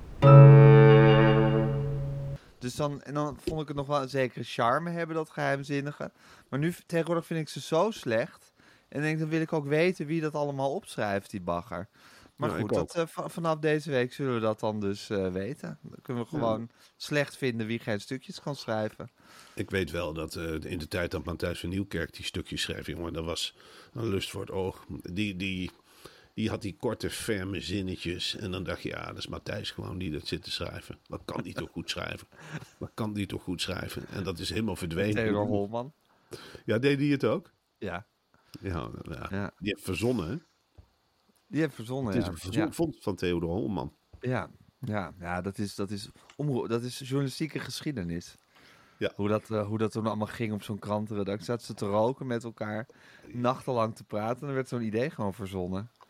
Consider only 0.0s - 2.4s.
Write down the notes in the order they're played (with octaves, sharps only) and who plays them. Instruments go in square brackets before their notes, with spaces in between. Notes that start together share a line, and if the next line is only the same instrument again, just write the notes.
[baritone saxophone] A2 [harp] C#3 E6